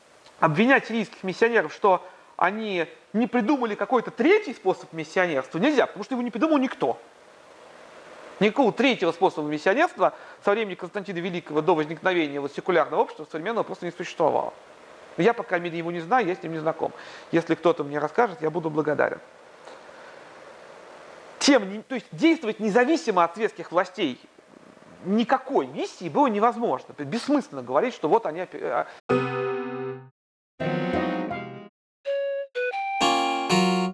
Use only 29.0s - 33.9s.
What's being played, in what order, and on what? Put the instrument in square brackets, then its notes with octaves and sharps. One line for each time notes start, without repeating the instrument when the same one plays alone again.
[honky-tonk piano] C3 B3 D#6
[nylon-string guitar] D#3 E5 [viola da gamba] F3 F#3 B3 [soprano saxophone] C4
[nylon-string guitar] G#3 D#4 F5 [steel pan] E4 F#4 D#5
[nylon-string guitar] C3 [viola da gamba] G#3 [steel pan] F5
[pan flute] C#5
B4
G5
[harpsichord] A#3 C#4 F4
F#3 F4 A#4